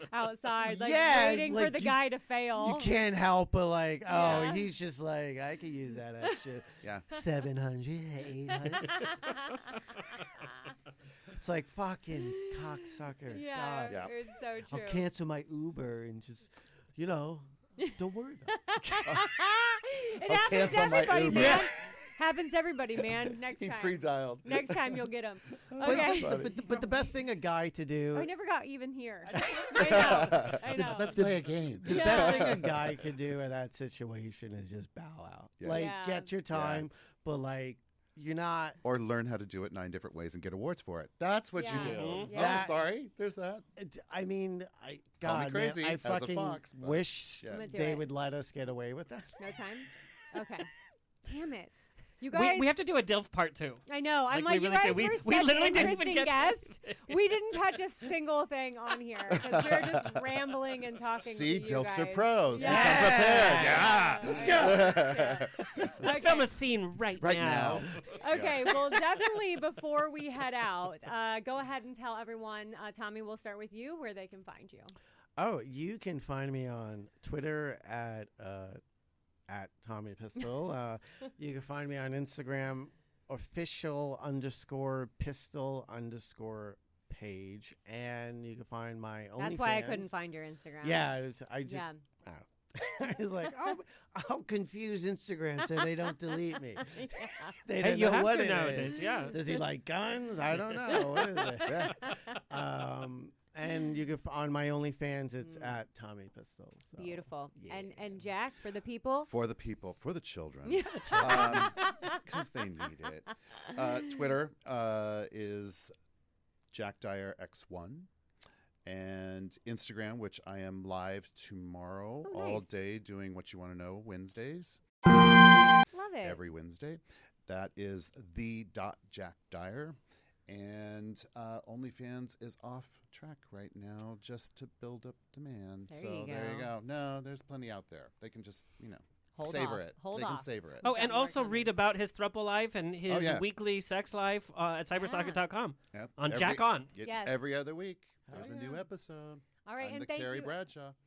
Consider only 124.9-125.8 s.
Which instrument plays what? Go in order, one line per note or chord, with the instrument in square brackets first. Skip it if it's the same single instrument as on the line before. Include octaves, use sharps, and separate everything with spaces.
[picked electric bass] F3 A#3 [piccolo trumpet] G5 [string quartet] C6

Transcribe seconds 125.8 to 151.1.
Love it. Every Wednesday. That is the dot Jack Dyer. And uh, OnlyFans is off track right now just to build up demand. There so you there you go. go. No, there's plenty out there. They can just, you know, Hold savor off. it. Hold they can savor it. Oh, and also read about his throuple life and his Oh, yeah. weekly sex life uh, at cybersocket.com. Yep. On Every- Jack On. Yes. Every other week, there's a new episode. All right, I'm and the thank Carrie you. Bradshaw.